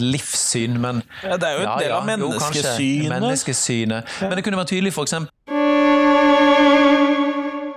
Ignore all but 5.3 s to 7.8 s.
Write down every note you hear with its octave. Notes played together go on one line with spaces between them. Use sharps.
D4 C#5